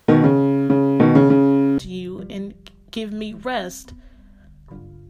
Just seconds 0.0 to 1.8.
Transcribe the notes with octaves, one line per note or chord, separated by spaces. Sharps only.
B2 D#3
C#3
C#3
B2 D#3
C#3
C#3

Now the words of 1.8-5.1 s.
to you and give me rest.